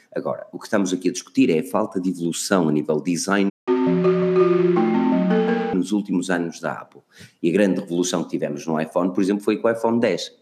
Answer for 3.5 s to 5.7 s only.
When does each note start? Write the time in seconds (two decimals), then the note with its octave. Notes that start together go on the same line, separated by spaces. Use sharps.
3.68 C4 F#4
3.87 F3
4.04 F3 F#4
4.22 F3
4.36 F#4
4.40 F3 F4
4.58 F3
4.76 A3 D#4
4.94 C4
5.12 F#3
5.30 A#3 A4
5.48 A#3 A#4